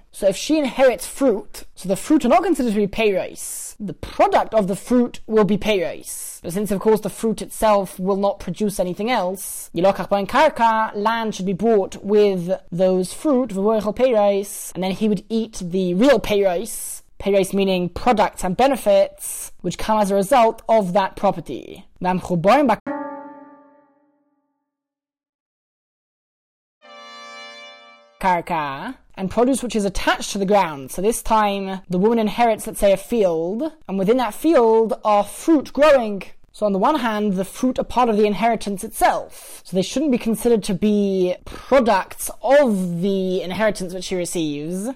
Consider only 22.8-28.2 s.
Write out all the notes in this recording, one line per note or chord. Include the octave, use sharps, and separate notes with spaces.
C#4 D4
A#3 C4 D5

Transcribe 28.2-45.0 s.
and produce which is attached to the ground. So this time the woman inherits, let's say, a field, and within that field are fruit growing. So on the one hand, the fruit are part of the inheritance itself. So they shouldn't be considered to be products of the inheritance which she receives.